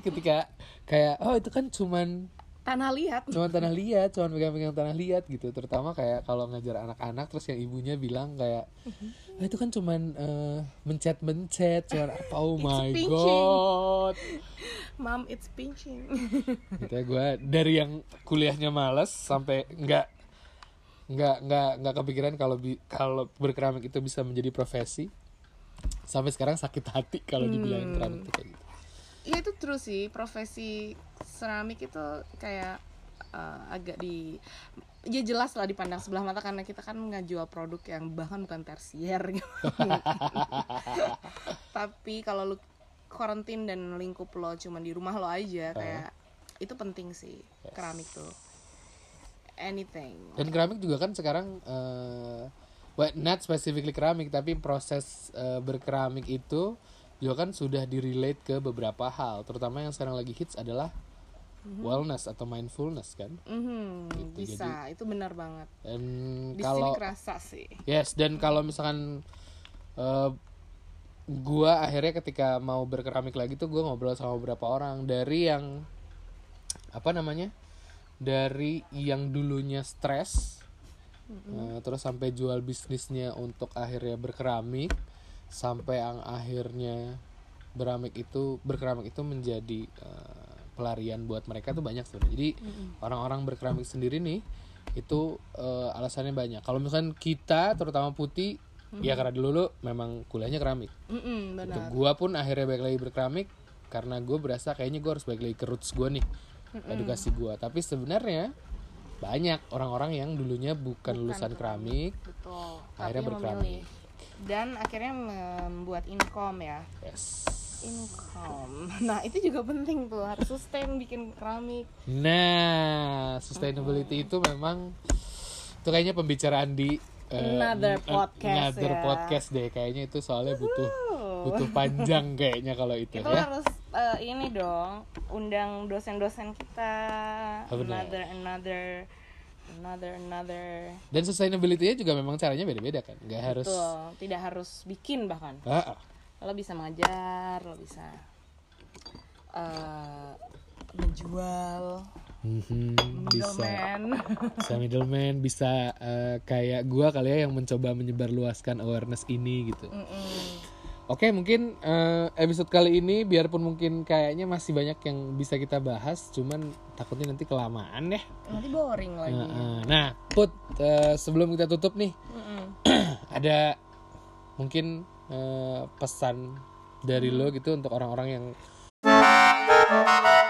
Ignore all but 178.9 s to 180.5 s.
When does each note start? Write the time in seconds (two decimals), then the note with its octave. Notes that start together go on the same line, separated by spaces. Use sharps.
179.06 A3 C#4 A4 A5
179.21 F#5 G5 A#5 C6 D6 E6
179.69 A4 A#4 D#5 G5 G#5
179.91 A3 D5
180.06 F#5 A#5 C6 C#6 D#6 E6
180.24 E5 F#5 A#5 B5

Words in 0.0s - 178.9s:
ketika kayak oh itu kan cuman tanah liat. Cuma tanah liat cuma pegang-pegang tanah liat gitu. Terutama kayak kalau ngajar anak-anak terus yang ibunya bilang kayak ah, itu kan cuman eh, mencet-mencet cuman oh my pinching. god. Mom it's pinching. Gitu ya gue dari yang kuliahnya males sampai nggak nggak nggak nggak kepikiran kalau bi- kalau berkeramik itu bisa menjadi profesi. Sampai sekarang sakit hati kalau dibilangin keramik itu kayak ya itu true sih. Profesi seramik itu kayak eh, agak di ya jelas lah dipandang sebelah mata karena kita kan ngejual produk yang bahkan bukan tersier. Gitu. tapi kalau lu karantin dan lingkup lo cuma di rumah lo aja kayak itu penting sih keramik tuh. Anything. Dan keramik juga kan sekarang eh well, not specifically keramik tapi proses eh, berkeramik itu juga kan sudah direlate ke beberapa hal, terutama yang sekarang lagi hits adalah wellness atau mindfulness kan. Mhm, bisa. Itu benar banget. Dan di sini kalau kerasa sih. Yes dan kalau misalkan eh gua akhirnya ketika mau berkeramik lagi tuh gua ngobrol sama beberapa orang. Dari yang apa namanya? dari yang dulunya stres eh, terus sampai jual bisnisnya untuk akhirnya berkeramik sampai yang akhirnya beramik itu berkeramik itu menjadi eh, pelarian buat mereka tuh banyak sebenarnya. Jadi orang-orang berkeramik sendiri nih itu eh, alasannya banyak. Kalau misalkan kita terutama putih ya karena dulu lu memang kuliahnya keramik. Gitu. benar. Gua pun akhirnya balik lagi berkeramik karena gue berasa kayaknya gue harus balik lagi ke roots gue nih edukasi gue tapi sebenarnya banyak orang-orang yang dulunya bukan, lulusan keramik. betul. Akhirnya tapi berkeramik. memilih dan akhirnya membuat income ya. Yes. Income. Nah itu juga penting tuh. Harus sustain bikin keramik. Nah sustainability itu memang itu kayaknya pembicaraan di eh, Another podcast another ya. podcast deh. Kayaknya itu soalnya butuh butuh panjang kayaknya kalau itu kita ya. harus eh, ini dong. Undang dosen-dosen kita. Oh, another another another another. Dan sustainability-nya juga memang caranya beda-beda kan? Nggak harus Betul, tidak harus bikin bahkan. Ah, ah. lo bisa mengajar lo bisa eh menjual. Mhm, bisa. Bisa middleman bisa eh, kayak gua kali ya yang mencoba menyebarluaskan awareness ini gitu. Mm-mm. Oke mungkin eh, episode kali ini biarpun mungkin kayaknya masih banyak yang bisa kita bahas cuman takutnya nanti kelamaan ya. Nanti boring lagi. Nah, eh, nah put eh, sebelum kita tutup nih Mm-mm. ada mungkin eh, pesan dari lo gitu untuk orang-orang yang